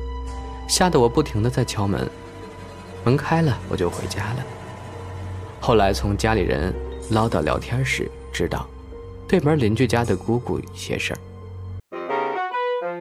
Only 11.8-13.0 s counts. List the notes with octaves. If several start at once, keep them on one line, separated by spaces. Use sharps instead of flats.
F2 G3 C4 D#5
C#3 B3 D#4 G4 A4 A#4
F#4
B4
F3